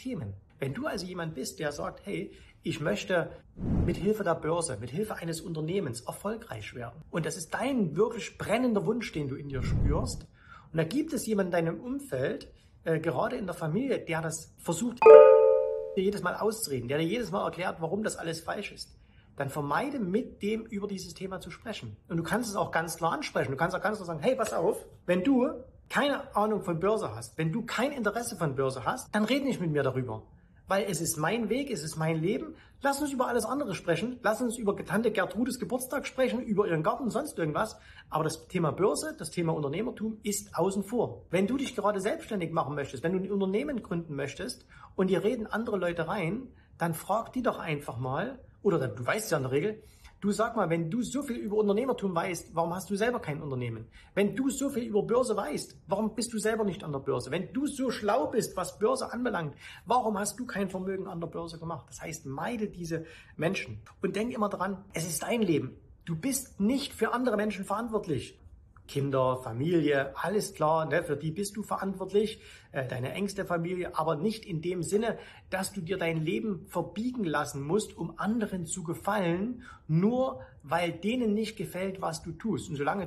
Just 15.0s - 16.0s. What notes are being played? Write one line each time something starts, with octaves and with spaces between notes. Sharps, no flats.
A4 C5 D5 A5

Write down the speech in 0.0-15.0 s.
Themen. Wenn du also jemand bist, der sagt, hey, ich möchte mit Hilfe der Börse, mit Hilfe eines Unternehmens erfolgreich werden und das ist dein wirklich brennender Wunsch, den du in dir spürst und da gibt es jemanden in deinem Umfeld, äh, gerade in der Familie, der das versucht